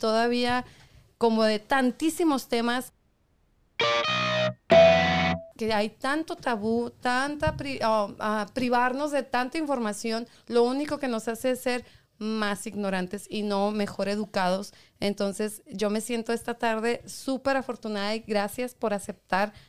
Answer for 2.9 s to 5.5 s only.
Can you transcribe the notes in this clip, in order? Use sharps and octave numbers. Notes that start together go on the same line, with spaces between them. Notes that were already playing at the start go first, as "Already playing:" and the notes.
A#4 D5
B1 D#5
F2 B3 E5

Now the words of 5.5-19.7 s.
que hay tanto tabú, tanta oh, ah, privarnos de tanta información, lo único que nos hace es ser más ignorantes y no mejor educados. Entonces, yo me siento esta tarde súper afortunada y gracias por aceptar